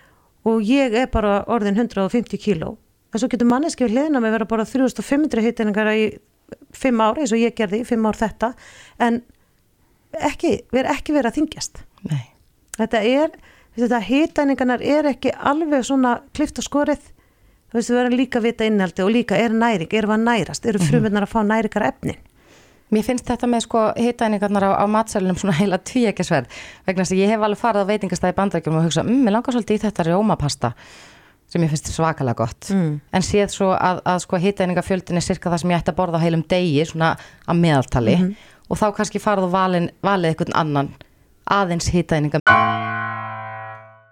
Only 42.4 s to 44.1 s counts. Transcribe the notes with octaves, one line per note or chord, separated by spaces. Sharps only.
A2 F5 G5 C6 C#6 F#6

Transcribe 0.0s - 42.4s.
og ég er bara orðin 150 kíló en svo getur manneski við hliðina með að vera borða 3500 hitæningar í fimm ári eins og ég gerði í fimm ár þetta en ekki, við erum ekki verið að þingjast Nei. þetta er, þetta hitæningarnar er ekki alveg svona klift og skorið. Þú veist, við verðum líka að vita innhaldi og líka er næring, við að nærast, eru frumurnar að fá næringar efnin Mér finnst þetta með sko hittæningarnar á, á matsælunum svona heila tví ekki sverð vegna þess að ég hef alveg farið á veitingastæði bandrækjum og hugsa, mmm, mér langar svolítið í þetta rjómapasta sem ég finnst svakalega gott. Mm. en séð svo að, að sko hittæningafjöldin er cirka það sem ég ætti að borða á heilum degi svona að meðaltali og þá kannski farið og valin, valið einhvern annan aðeins hittæninga